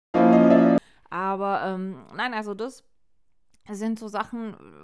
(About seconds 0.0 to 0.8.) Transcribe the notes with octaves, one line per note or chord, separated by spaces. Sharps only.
F3 A#3 C#4 E4 D#5 F5
D#5 F5
D5 E5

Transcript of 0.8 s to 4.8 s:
Aber ähm, nein, also das das sind so Sachen,